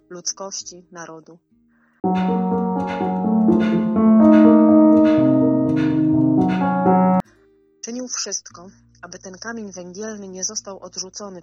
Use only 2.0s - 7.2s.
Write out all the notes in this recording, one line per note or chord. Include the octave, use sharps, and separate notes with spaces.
F#3
A#3
A#3
C#4
F#3
A3
F3
F3
A3
D#4
A#3
D#4
A#3
C3
A#3
D#3
D#3
C3
F#3
C#4
F#3